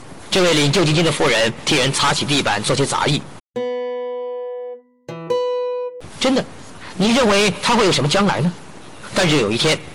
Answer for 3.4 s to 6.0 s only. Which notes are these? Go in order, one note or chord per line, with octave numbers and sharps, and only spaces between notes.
B3
E3
B4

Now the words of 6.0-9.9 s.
真的，你认为他会有什么将来呢？但是有一天，